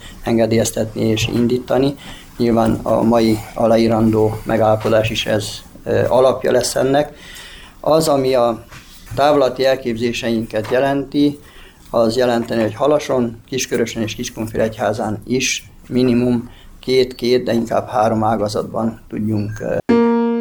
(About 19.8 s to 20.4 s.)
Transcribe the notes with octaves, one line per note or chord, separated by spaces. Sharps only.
A#3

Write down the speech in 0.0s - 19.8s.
engedélyeztetni és indítani. Nyilván a mai aláírandó megállapodás is ez alapja lesz ennek. Az, ami a távlati elképzéseinket jelenti, az jelenteni, hogy Halason, Kiskörösön és Kiskunfélegyházán is minimum két-két, de inkább három ágazatban tudjunk